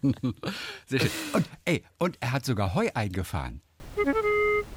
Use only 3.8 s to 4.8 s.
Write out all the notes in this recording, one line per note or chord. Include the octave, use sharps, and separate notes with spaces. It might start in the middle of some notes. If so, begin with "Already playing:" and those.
G#4
C#4
A4
G#4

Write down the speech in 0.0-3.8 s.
sehr schön. Und, ey, und er hat sogar Heu eingefahren